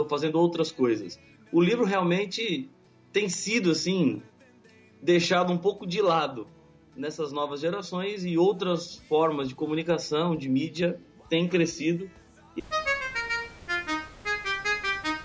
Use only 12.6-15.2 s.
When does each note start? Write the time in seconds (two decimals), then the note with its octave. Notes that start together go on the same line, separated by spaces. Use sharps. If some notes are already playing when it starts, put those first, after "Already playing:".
12.72 D#5
12.86 C#5
13.01 C5
13.15 A#4
13.29 A#4
13.69 F4
13.87 D#4
14.26 G#4
14.45 G4
14.65 G#4
14.84 G4
15.04 D#4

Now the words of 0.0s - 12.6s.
ou fazendo outras coisas. O livro realmente tem sido, assim, deixado um pouco de lado nessas novas gerações e outras formas de comunicação, de mídia, têm crescido. E